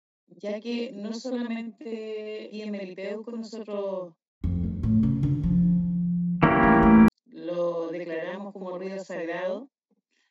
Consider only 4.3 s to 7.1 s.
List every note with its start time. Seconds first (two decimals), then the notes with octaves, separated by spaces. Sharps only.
4.44 F2
4.64 G2
4.83 A2
5.03 C#3
5.23 D3
5.44 F3
6.42 E3 G3 A#3 C#4 E4 G4
6.63 A3
6.74 G3
6.83 A3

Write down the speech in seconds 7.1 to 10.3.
lo declaramos como río sagrado.